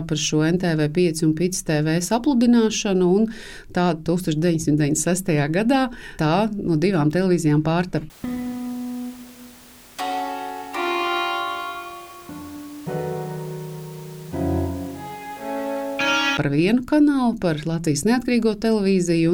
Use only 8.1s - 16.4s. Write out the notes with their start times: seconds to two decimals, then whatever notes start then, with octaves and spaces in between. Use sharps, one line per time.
8.24 B3
9.99 C#4 F#4 A4
10.74 D4 F4 G4 A#5 C#6
12.29 D4
12.86 D#3 F#3 G#4 A4 B4 D5
14.31 F2 C#3 F#3 C#4 D#4 E4
14.95 G#4
15.38 A3 C#4
16.00 C#4 D#4 D5